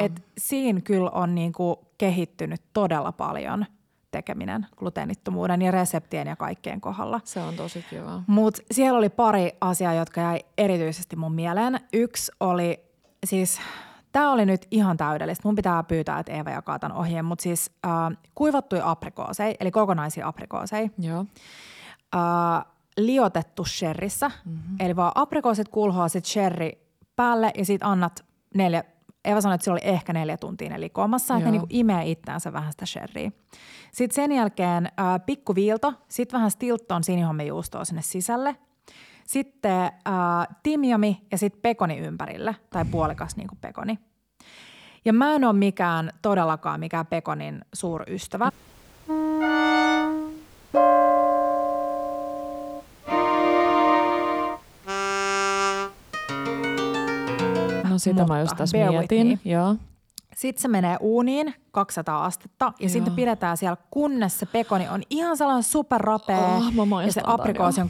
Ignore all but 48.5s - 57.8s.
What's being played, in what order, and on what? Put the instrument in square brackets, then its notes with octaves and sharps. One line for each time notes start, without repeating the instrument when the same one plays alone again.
[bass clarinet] D#4
[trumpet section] D4 F#5
[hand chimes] D4 C#5 D5 F5 C6
[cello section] D#4 F4 A#4 D5
[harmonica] G3
[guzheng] D#5
C#3
A#3
F#5
G4
A5
A#4
B2
F#2
E4
B4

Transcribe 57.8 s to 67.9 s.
No sitä mutta mä just tässä mietin. Joo. Sitten se menee uuniin 200 astetta ja Joo. sitten pidetään siellä, kunnes se pekoni on ihan sellainen superrapea Oh, ja se aprikoosi on